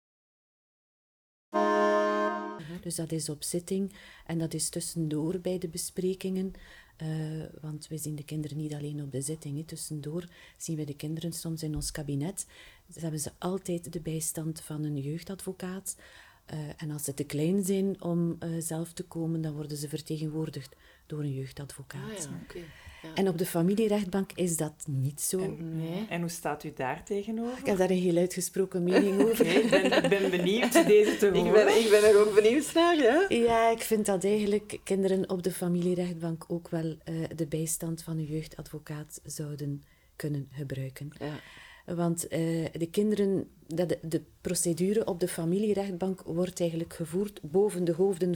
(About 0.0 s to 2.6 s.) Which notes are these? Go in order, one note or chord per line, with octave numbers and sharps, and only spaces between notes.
G#3 D#4 F4